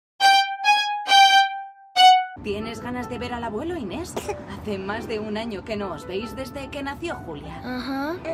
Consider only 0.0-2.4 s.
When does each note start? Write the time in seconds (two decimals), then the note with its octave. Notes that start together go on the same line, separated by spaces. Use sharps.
0.21 G5
0.65 G#5
1.09 G5
1.97 F#5